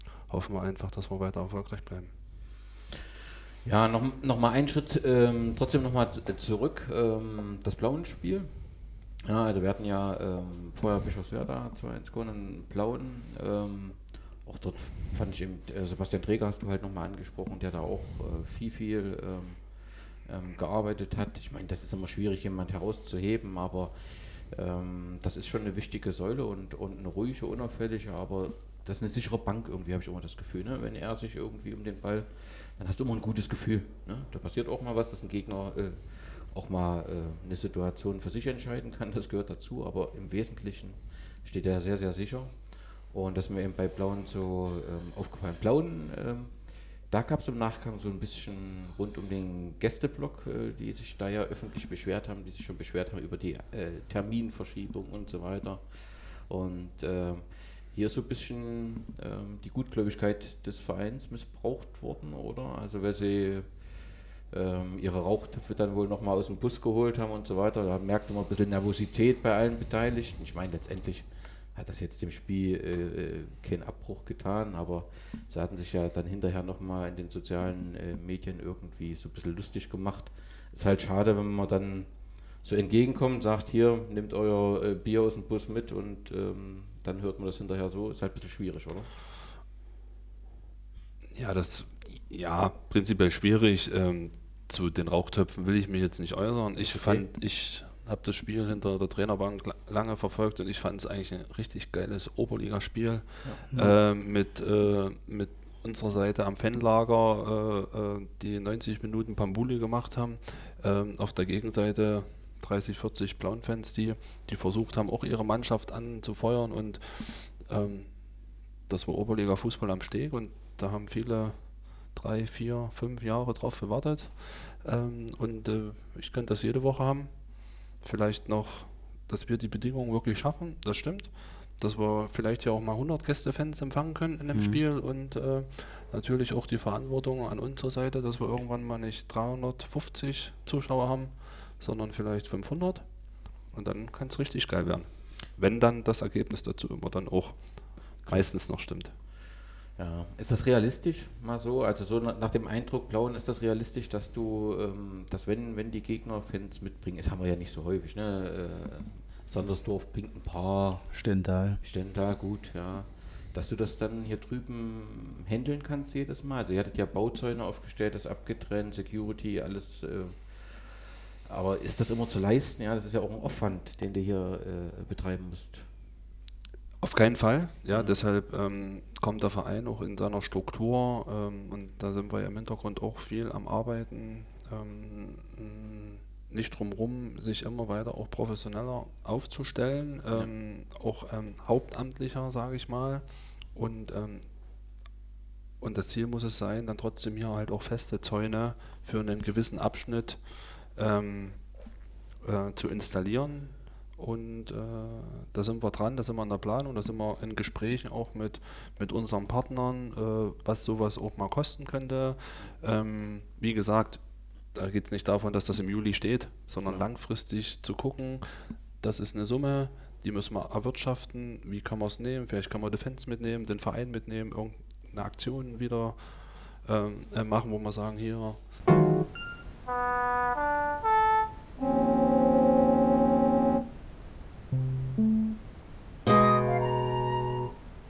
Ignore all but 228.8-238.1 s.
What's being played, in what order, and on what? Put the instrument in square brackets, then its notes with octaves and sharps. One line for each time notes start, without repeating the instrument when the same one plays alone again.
[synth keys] D#3 E3 F#3 G#3 F4 F#4
F6
[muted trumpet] B3
D4
A4
[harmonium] D#2 F3 C4 C#4
[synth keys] C3
A3
[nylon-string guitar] B2 G#3 [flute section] D#5 D#6
[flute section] F5
A#5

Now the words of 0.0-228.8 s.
hoffen wir einfach, dass wir weiter erfolgreich bleiben. Ja, noch, noch mal einen Schritt, ähm, trotzdem noch mal zurück, ähm, das Blauen-Spiel. Ja, also wir hatten ja ähm, vorher Bischofswerda 2-1 gewonnen, Blauen. Ähm, auch dort fand ich eben, äh, Sebastian Träger hast du halt nochmal angesprochen, der da auch äh, viel, viel ähm, ähm, gearbeitet hat. Ich meine, das ist immer schwierig, jemand herauszuheben, aber ähm, das ist schon eine wichtige Säule und, und eine ruhige, unauffällige, aber das ist eine sichere Bank irgendwie, habe ich immer das Gefühl. Ne? Wenn er sich irgendwie um den Ball, dann hast du immer ein gutes Gefühl. Ne? Da passiert auch mal was, dass ein Gegner äh, auch mal äh, eine Situation für sich entscheiden kann, das gehört dazu, aber im Wesentlichen steht er sehr, sehr sicher. Und das ist mir eben bei Blauen so ähm, aufgefallen. Blauen, ähm, da gab es im Nachgang so ein bisschen rund um den Gästeblock, äh, die sich da ja öffentlich beschwert haben, die sich schon beschwert haben über die äh, Terminverschiebung und so weiter. Und äh, hier so ein bisschen ähm, die Gutgläubigkeit des Vereins missbraucht worden, oder? Also weil sie ähm, ihre Rauchtöpfe dann wohl nochmal aus dem Bus geholt haben und so weiter. Da merkte man ein bisschen Nervosität bei allen Beteiligten. Ich meine, letztendlich hat das jetzt dem Spiel äh, keinen Abbruch getan, aber sie hatten sich ja dann hinterher nochmal in den sozialen äh, Medien irgendwie so ein bisschen lustig gemacht. Ist halt schade, wenn man dann so entgegenkommt, sagt hier, nehmt euer äh, Bier aus dem Bus mit und ähm, dann hört man das hinterher so. Ist halt ein bisschen schwierig, oder? Ja, das ja prinzipiell schwierig. Ähm, zu den Rauchtöpfen will ich mich jetzt nicht äußern. Ich okay. fand, ich habe das Spiel hinter der Trainerbank lange verfolgt und ich fand es eigentlich ein richtig geiles Oberligaspiel ja. äh, mit, äh, mit unserer Seite am Fanlager, äh, äh die 90 Minuten Pambuli gemacht haben. Ähm, auf der Gegenseite 30, 40 blauen Fans, die, die versucht haben, auch ihre Mannschaft anzufeuern und ähm, das war Oberliga Fußball am Steg und da haben viele drei, vier, fünf Jahre drauf gewartet. Ähm, und äh, ich könnte das jede Woche haben. Vielleicht noch, dass wir die Bedingungen wirklich schaffen, das stimmt. Dass wir vielleicht ja auch mal 100 Gästefans empfangen können in dem mhm. Spiel und äh, natürlich auch die Verantwortung an unserer Seite, dass wir irgendwann mal nicht 350 Zuschauer haben, sondern vielleicht 500. Und dann kann es richtig geil werden. Wenn dann das Ergebnis dazu immer dann auch meistens noch stimmt. Ja, ist das realistisch mal so? Also so nach dem Eindruck Blauen ist das realistisch, dass du, ähm, dass wenn, wenn die Gegner Fans mitbringen, das haben wir ja nicht so häufig, ne? Äh, Sandersdorf bringt ein paar. Stendal. Stendal, gut, ja. Dass du das dann hier drüben handeln kannst jedes Mal. Also ihr hattet ja Bauzäune aufgestellt, das abgetrennt, Security, alles. Äh, aber ist das immer zu leisten? Ja, das ist ja auch ein Aufwand, den du hier äh, betreiben musst. Auf keinen Fall, ja, mhm. deshalb ähm, kommt der Verein auch in seiner Struktur ähm, und da sind wir ja im Hintergrund auch viel am Arbeiten, ähm, nicht drumherum, sich immer weiter auch professioneller aufzustellen, ähm, auch ähm, hauptamtlicher, sage ich mal. Und, ähm, und das Ziel muss es sein, dann trotzdem hier halt auch feste Zäune für einen gewissen Abschnitt ähm, äh, zu installieren. Und äh, da sind wir dran, da sind wir in der Planung, da sind wir in Gesprächen auch mit, mit unseren Partnern, äh, was sowas auch mal kosten könnte. Ähm, wie gesagt, da geht es nicht davon, dass das im Juli steht, sondern langfristig zu gucken, das ist eine Summe, die müssen wir erwirtschaften, wie kann man es nehmen, vielleicht kann man Defense mitnehmen, den Verein mitnehmen, irgendeine Aktion wieder ähm, äh, machen, wo wir sagen, hier